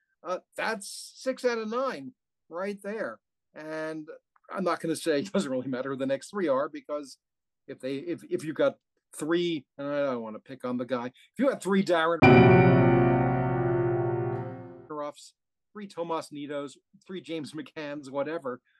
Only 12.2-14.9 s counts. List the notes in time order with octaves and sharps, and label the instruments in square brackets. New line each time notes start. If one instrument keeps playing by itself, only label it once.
[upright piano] A#1 C3 F3 F#3 F#5 D7